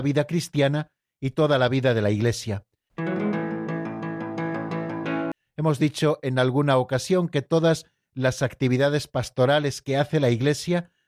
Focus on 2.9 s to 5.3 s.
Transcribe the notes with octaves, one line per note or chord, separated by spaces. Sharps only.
E3
F#3
A2 G#3
E3 A3
A2
E3
A2
E3
A2
E3
A2
E3
A2
E3 C#4